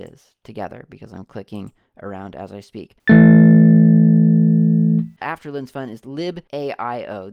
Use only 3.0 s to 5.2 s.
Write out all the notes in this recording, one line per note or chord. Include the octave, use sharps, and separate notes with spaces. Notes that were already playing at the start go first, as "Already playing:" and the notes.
E3 A3 A6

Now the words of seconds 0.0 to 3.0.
is together because I'm clicking around as I speak.